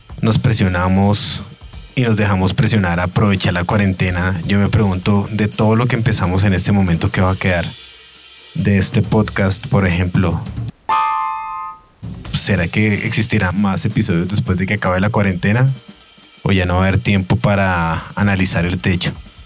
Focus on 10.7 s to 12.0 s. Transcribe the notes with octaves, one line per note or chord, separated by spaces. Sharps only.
A5 C6 D6 D#6